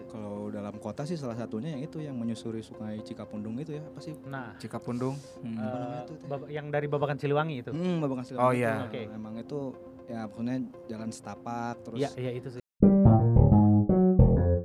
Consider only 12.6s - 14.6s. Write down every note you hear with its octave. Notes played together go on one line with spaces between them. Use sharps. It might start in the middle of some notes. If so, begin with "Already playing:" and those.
G3
A2
A#2
D1
G#2
F#3
E1
F2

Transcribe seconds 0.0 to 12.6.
Kalau dalam kota sih salah satunya yang itu yang menyusuri sungai Cikapundung itu ya apa sih? Nah, Cikapundung. Hmm. eh, namanya tuh, Teh? bab- yang dari Babakan Ciliwangi itu. Hmm, Babakan Silang Oh, itu. iya. Oke. Emang itu ya maksudnya jalan setapak terus Iya, iya itu sih.